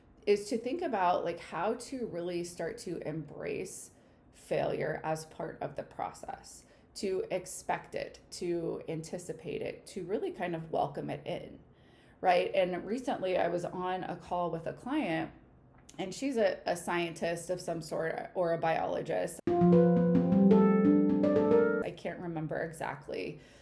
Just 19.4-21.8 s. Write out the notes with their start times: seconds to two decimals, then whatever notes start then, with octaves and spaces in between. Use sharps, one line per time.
19.47 F4
19.61 F3
19.72 B4
19.97 B3
20.15 C4
20.32 G3
20.51 A4
20.85 D4
21.09 C4
21.24 D5
21.36 A4
21.51 A#4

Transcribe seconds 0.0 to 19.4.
is to think about like how to really start to embrace failure as part of the process to expect it, to anticipate it, to really kind of welcome it in, right? And recently I was on a call with a client and she's a, a scientist of some sort or a biologist.